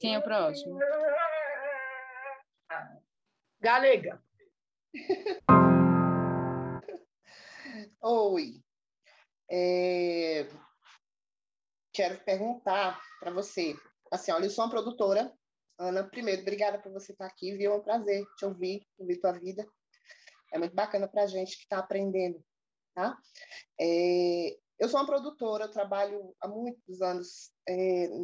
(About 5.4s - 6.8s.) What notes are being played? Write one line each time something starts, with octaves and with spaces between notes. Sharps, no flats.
F2 C3 G3 C4 C6 D#6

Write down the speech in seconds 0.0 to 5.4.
Quem é o próximo? Galega.